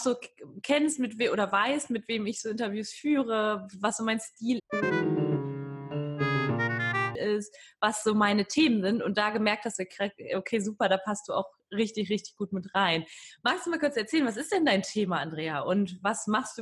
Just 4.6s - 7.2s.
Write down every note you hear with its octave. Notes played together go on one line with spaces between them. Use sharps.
G#3 D5
F#3 C5
E3 B4
D#3
D3
C#3
D3
C#3 G#4
C3
A#2
A#4
F#4
F4
G4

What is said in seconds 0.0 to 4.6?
so kennst mit wem oder weißt, mit wem ich so Interviews führe, was so mein Stil